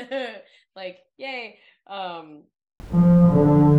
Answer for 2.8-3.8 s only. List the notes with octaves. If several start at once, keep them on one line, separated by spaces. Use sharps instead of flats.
F3
D3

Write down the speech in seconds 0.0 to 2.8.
like, yay. Um,